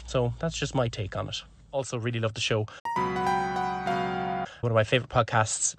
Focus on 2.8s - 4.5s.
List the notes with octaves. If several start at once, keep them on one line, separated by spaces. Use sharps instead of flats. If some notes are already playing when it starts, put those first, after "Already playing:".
A#5
C#2 B2 F#3 B5
F#5
G5
F#5
C#2 B2 F#3 F5